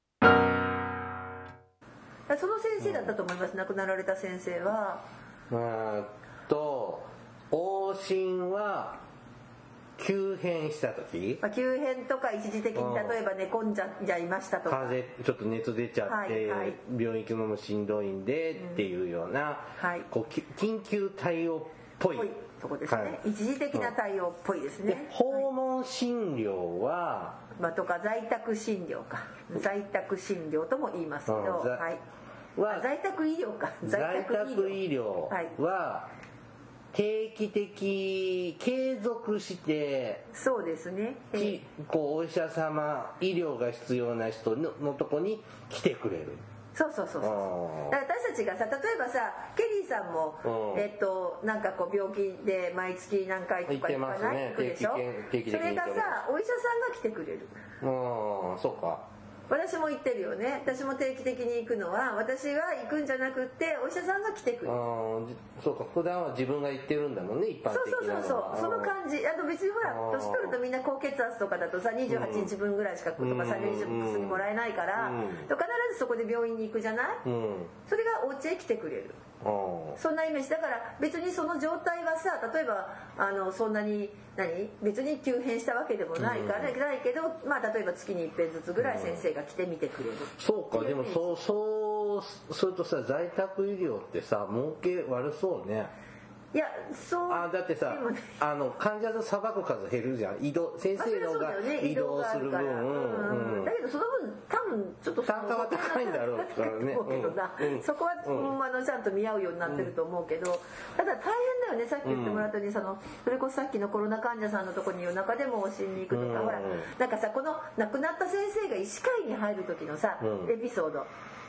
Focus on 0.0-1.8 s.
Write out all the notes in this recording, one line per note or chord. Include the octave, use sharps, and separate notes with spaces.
F#2 B2 A#4 F6